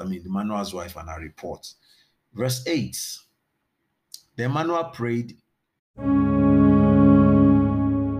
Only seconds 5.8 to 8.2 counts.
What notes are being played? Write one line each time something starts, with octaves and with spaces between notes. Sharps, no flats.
D2 G#2 G#3 C#4